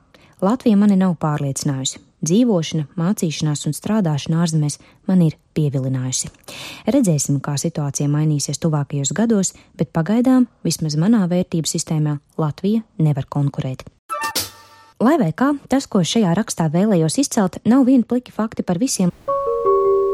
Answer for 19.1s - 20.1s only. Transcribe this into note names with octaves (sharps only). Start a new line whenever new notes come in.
C#5 C#6
A#4
G4 C#6
G4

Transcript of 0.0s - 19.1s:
Latvija mani nav pārliecinājusi, Dzīvošana, mācīšanās un strādāšana ārzemēs man ir pievilinājusi. Redzēsim, kā situācija mainīsies tuvākajos gados, bet pagaidām, vismaz manā vērtību sistēmā, Latvija nevar konkurēt. Lai vai kā, tas, ko šajā rakstā vēlējos izcelt, nav viena pliki fakti par visiem